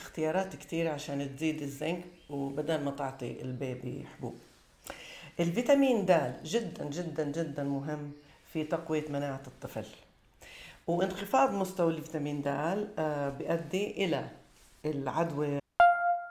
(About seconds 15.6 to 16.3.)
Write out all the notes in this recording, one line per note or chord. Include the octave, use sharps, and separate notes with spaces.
F5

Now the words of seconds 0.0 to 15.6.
اختيارات كتير عشان تزيد الزنك وبدل ما تعطي البيبي حبوب. الفيتامين د جدا جدا جدا مهم في تقوية مناعة الطفل. وانخفاض مستوى الفيتامين د آه، بيؤدي إلى العدوى